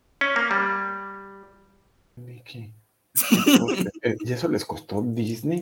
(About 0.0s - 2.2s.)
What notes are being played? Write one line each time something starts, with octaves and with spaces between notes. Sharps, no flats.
C#4
A#3
G3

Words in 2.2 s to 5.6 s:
Mickey. Y eso les costó Disney